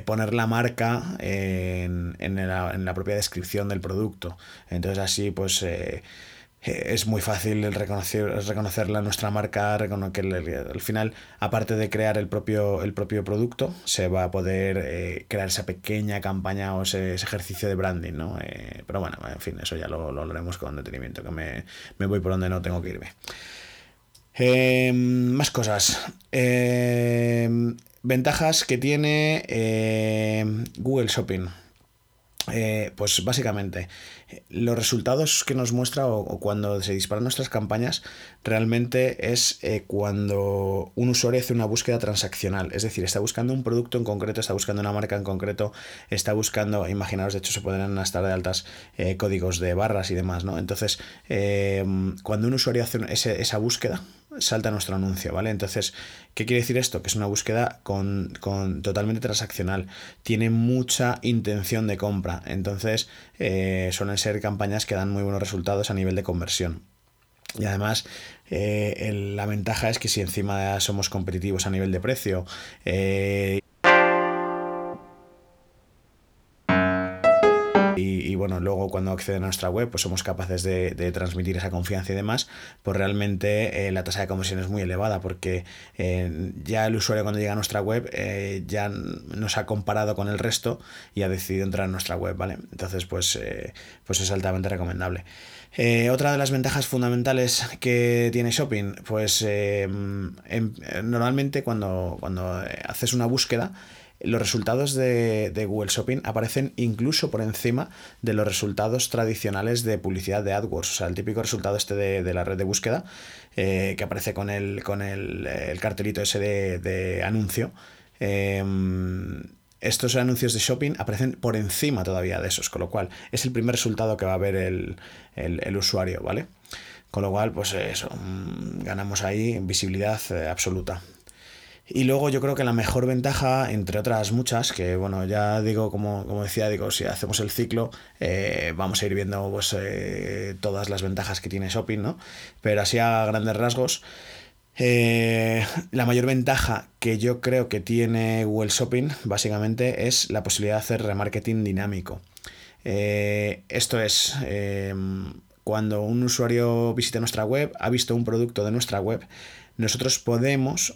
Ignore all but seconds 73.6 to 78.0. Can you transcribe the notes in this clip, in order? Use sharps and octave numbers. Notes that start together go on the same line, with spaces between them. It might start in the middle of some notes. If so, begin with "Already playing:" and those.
F3 D4 G4 C5 D5
F#2
E5
G#4
G3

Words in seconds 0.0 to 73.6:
eh, poner la marca en, la, propia descripción del producto. Entonces así pues... Eh, eh, es muy fácil reconocer, reconocerla nuestra marca, que al final, aparte de crear el propio, el propio producto, se va a poder eh, crear esa pequeña campaña o ese, ejercicio de branding, ¿no? Eh, pero bueno, en fin, eso ya lo, haremos con detenimiento, que me, me, voy por donde no tengo que irme. Em, más cosas. Ventajas que tiene em, Google Shopping. Eh, pues básicamente, los resultados que nos muestra o, cuando se disparan nuestras campañas realmente es eh, cuando un usuario hace una búsqueda transaccional, es decir, está buscando un producto en concreto, está buscando una marca en concreto, está buscando, imaginaos, de hecho se pueden estar de altas eh, códigos de barras y demás, ¿no? Entonces, cuando un usuario hace esa búsqueda, salta nuestro anuncio, ¿vale? Entonces, ¿qué quiere decir esto? Que es una búsqueda con, totalmente transaccional, tiene mucha intención de compra, entonces eh, suelen ser campañas que dan muy buenos resultados a nivel de conversión. Y además, eh, la ventaja es que si encima somos competitivos a nivel de precio eh,